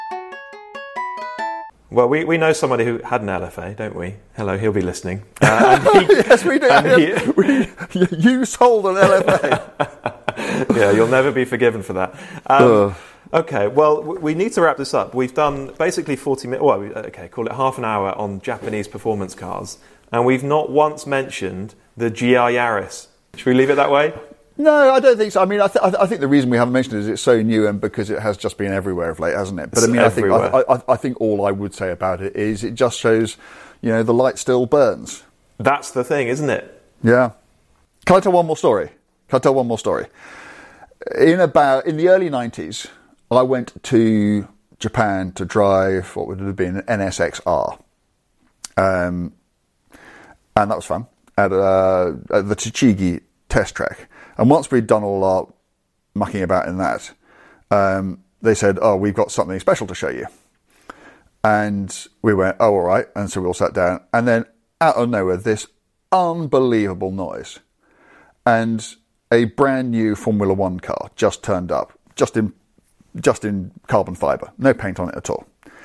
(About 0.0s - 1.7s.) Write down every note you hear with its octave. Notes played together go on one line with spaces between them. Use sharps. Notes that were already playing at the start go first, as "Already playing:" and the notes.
Already playing: A5
F#4
C#5
G#4
C#5
F#4 B5
B4 D#5
E4 A5